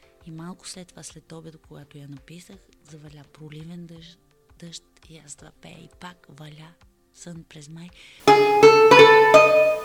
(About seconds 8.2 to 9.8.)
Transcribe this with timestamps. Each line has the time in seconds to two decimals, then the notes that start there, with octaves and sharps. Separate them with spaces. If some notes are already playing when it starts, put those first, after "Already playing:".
8.27 G#4
8.63 A4
8.91 B4
8.99 A4
9.34 D#5